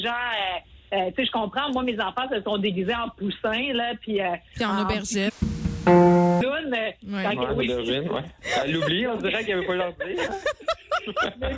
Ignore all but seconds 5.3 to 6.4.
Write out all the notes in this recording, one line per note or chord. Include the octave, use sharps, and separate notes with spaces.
D#3
D#3
F3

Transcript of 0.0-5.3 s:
gens, euh, euh, tu sais, je comprends, moi, mes enfants se sont déguisés en poussin, là, puis, euh, Puis en aubergine.